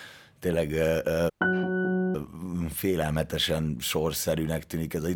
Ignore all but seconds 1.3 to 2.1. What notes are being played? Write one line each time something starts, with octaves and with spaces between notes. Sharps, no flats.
F#3 F#6
F#3
F#3